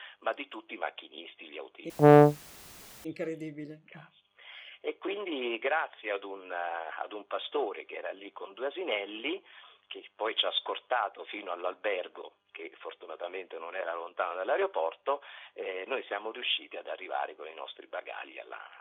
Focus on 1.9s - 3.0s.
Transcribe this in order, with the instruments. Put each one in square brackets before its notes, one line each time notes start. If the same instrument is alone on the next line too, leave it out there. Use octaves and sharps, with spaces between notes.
[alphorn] D3